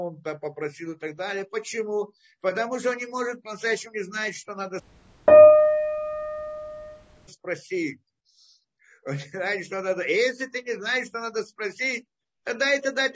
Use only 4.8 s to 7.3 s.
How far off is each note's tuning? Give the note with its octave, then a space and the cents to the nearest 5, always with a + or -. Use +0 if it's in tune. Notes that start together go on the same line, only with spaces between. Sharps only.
D#5 -35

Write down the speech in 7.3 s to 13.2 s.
спросить. Он не знает, что надо. Если ты не знаешь, что надо спросить, Тогда это дать